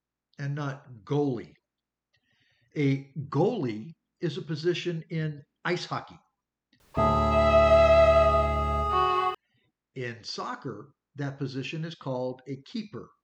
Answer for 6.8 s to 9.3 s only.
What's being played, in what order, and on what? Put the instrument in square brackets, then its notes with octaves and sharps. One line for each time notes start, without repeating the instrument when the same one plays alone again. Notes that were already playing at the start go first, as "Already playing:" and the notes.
[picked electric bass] D2 A2 [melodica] G#4 [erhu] E5
[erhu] F#4